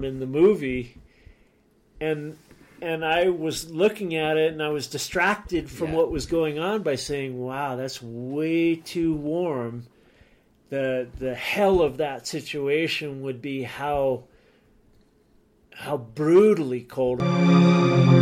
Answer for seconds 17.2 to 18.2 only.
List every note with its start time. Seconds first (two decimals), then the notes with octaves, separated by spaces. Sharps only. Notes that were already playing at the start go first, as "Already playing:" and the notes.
Already playing: C#3 F3 D6
17.39 D#6
17.71 C3 F3 D6